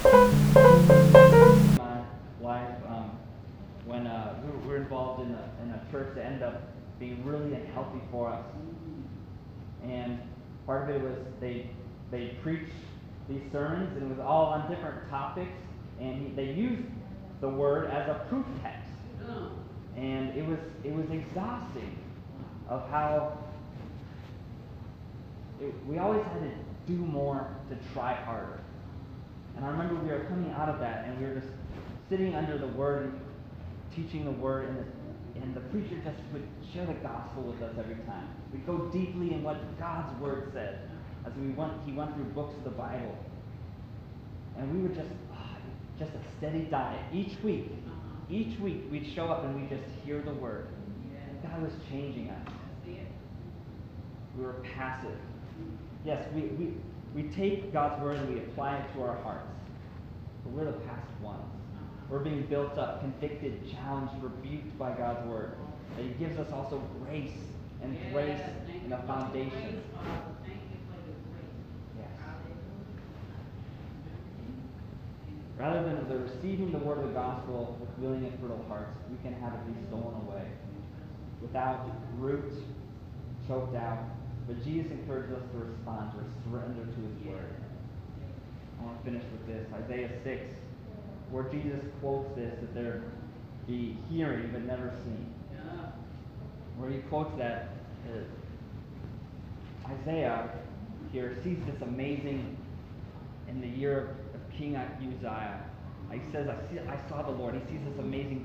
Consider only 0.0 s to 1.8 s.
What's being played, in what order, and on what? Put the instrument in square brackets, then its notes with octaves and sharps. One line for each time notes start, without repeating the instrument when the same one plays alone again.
[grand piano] C5
[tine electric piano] G#3 [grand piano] B4
[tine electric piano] D3
F3
[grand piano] C5
B4
[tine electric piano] F3
[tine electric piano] D3 [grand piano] C5
[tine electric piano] D3
[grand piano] C5
[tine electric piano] F3 [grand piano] A#4
[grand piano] B4
[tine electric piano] G#3